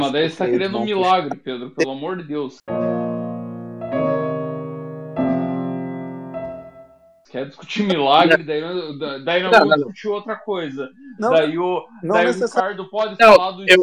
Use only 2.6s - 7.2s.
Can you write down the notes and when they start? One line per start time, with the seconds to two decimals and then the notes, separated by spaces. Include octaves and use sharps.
2.68 A#2 F3 C#5 D#5
3.81 E5
3.92 C3 D#3 C#5 D#5
5.16 C3 F3 D5 E5
6.34 E5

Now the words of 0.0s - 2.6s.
Tá, mas daí você tá querendo um milagre, Pedro, pelo amor de Deus.